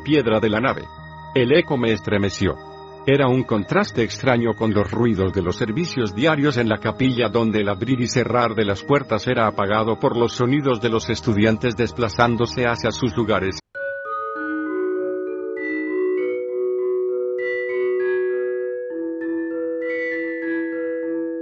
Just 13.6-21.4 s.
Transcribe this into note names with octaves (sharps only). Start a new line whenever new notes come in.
C#5 F#6
A4 D#6
D#4 F#6
F#4
C#5
A4
D#4 B6
F#4
B4 C#7
F#4
F#4
B4
B4 B6
F#4 C#7
F#4 G#6
B4
B4
E4
E4 A6
B4
B4 B6
C#7
B6
E4 A6
E4 G#6
B4
E4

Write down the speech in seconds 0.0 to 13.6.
piedra de la nave. El eco me estremeció. Era un contraste extraño con los ruidos de los servicios diarios en la capilla donde el abrir y cerrar de las puertas era apagado por los sonidos de los estudiantes desplazándose hacia sus lugares